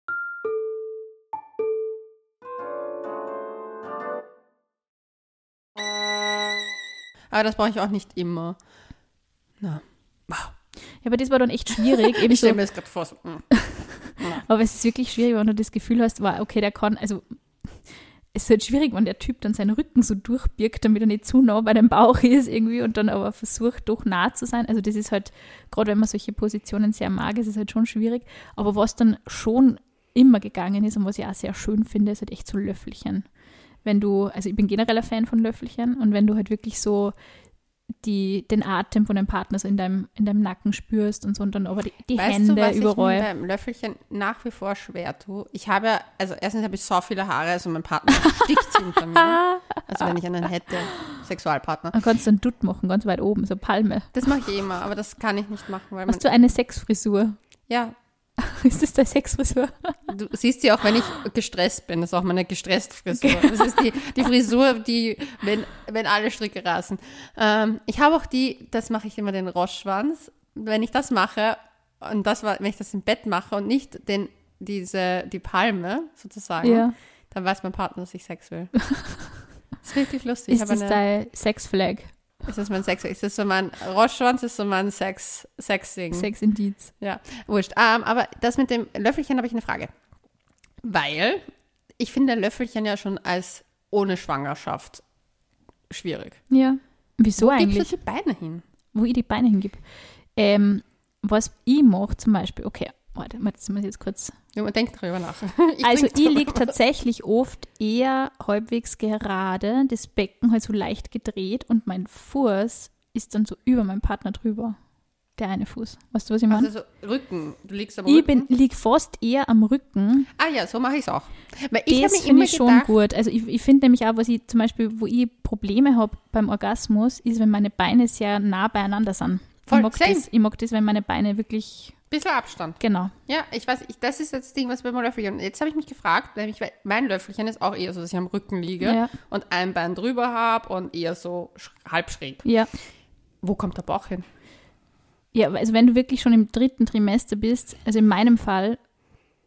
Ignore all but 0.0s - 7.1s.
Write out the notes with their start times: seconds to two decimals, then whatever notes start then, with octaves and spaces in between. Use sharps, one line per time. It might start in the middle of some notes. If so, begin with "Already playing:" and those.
0.08 F6
0.45 A4
1.33 A5
1.59 A4
2.42 B4 C5
2.58 D3 C#4 F4
3.03 C#3 G#3 A3 F#4
3.27 C5
3.83 C3 F3 G3 D4
4.00 B3 D4 E4 F#4
5.78 G#3 B6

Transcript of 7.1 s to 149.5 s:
Aber das brauche ich auch nicht immer. Na. Wow. Ja, aber das war dann echt schwierig. Eben Ich so, stelle mir das gerade vor. So, mm. Aber es ist wirklich schwierig, wenn du das Gefühl hast, wow, okay, der kann, also es ist halt schwierig, wenn der Typ dann seinen Rücken so durchbirgt, damit er nicht zu nah bei dem Bauch ist irgendwie und dann aber versucht, doch nah zu sein. Also das ist halt, gerade wenn man solche Positionen sehr mag, ist es halt schon schwierig. Aber was dann schon immer gegangen ist und was ich auch sehr schön finde, ist halt echt so Löffelchen. Wenn du, also ich bin generell ein Fan von Löffelchen und wenn du halt wirklich so die, den Atem von deinem Partner so in deinem, in deinem Nacken spürst und so und dann aber die, die weißt Hände du, überall. Ich beim Löffelchen nach wie vor schwer tue. Ich habe ja, also erstens habe ich so viele Haare, also mein Partner stickt hinter mir. Also wenn ich einen hätte, Sexualpartner. Dann kannst du einen Dutt machen, ganz weit oben, so Palme. Das mache ich eh immer, aber das kann ich nicht machen, weil man, Hast du eine Sexfrisur? ja, Ist das deine Sexfrisur? du siehst ja auch, wenn ich gestresst bin, das ist auch meine gestresst Frisur. Das ist die, die Frisur, die, wenn, wenn alle Stricke rasen. Ähm, ich habe auch die, das mache ich immer den Roschschwanz. Wenn ich das mache, und das war, wenn ich das im Bett mache und nicht den, diese, die Palme sozusagen, Ja. dann weiß mein Partner, dass ich Sex will. Das ist wirklich lustig. Ist das eine, dein Sexflag? Ist das mein Sex? Ist das so mein Roschschwanz? Ist so mein Sex, Sex-Ding? Sexindiz. Ja, wurscht. Ähm, aber das mit dem Löffelchen habe ich eine Frage. Weil ich finde Löffelchen ja schon als ohne Schwangerschaft schwierig. Ja. Wieso Wo eigentlich? gibst du die Beine hin? wo ich die Beine hingib. Ähm, was ich mache zum Beispiel, okay, warte, jetzt muss ich jetzt kurz. Ja, man denkt darüber nach. Ich also ich liege tatsächlich oft eher halbwegs gerade, das Becken halt so leicht gedreht und mein Fuß ist dann so über meinem Partner drüber. Der eine Fuß. Weißt du, was ich meine? Also so Rücken. Du liegst am ich Rücken. bin, lieg fast eher am Rücken. ah ja, so mache ich es auch. Weil ich das finde ich schon gut. Also ich, ich finde nämlich auch, was ich zum Beispiel, wo ich Probleme habe beim Orgasmus, ist, wenn meine Beine sehr nah beieinander sind. Voll, ich, mag same. das, ich mag das, wenn meine Beine wirklich, bisschen Abstand. genau. Ja, ich weiß, ich, das ist jetzt das Ding, was bei meinem Löffelchen. Jetzt habe ich mich gefragt, nämlich, weil mein Löffelchen ist auch eher so, dass ich am Rücken liege Ja. und ein Bein drüber habe und eher so halb schräg. Ja. Wo kommt der Bauch hin? Ja, also wenn du wirklich schon im dritten Trimester bist, also in meinem Fall